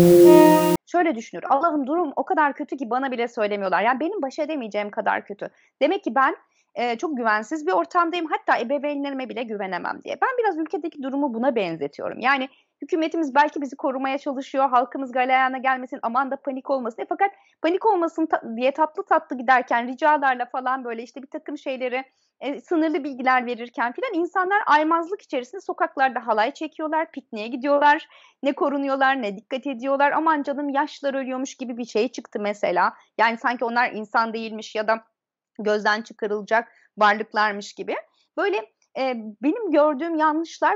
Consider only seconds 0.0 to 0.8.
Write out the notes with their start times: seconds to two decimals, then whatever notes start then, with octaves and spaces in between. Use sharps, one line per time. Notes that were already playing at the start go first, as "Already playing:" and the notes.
Already playing: F3
0.25 D#4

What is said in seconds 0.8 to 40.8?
şöyle düşünür, Allah'ım durum o kadar kötü ki bana bile söylemiyorlar. Yani benim baş edemeyeceğim kadar kötü. Demek ki ben e, çok güvensiz bir ortamdayım hatta ebeveynlerime bile güvenemem diye. Ben biraz ülkedeki durumu buna benzetiyorum. Yani hükümetimiz belki bizi korumaya çalışıyor, halkımız galeyana gelmesin, aman da panik olmasın diye. Fakat panik olmasın ta- diye tatlı tatlı giderken ricalarla falan böyle işte bir takım şeyleri e, sınırlı bilgiler verirken filan insanlar aymazlık içerisinde sokaklarda halay çekiyorlar, pikniğe gidiyorlar, ne korunuyorlar, ne dikkat ediyorlar. Aman canım yaşlar ölüyormuş gibi bir şey çıktı mesela. Yani sanki onlar insan değilmiş ya da gözden çıkarılacak varlıklarmış gibi. Böyle e, benim gördüğüm yanlışlar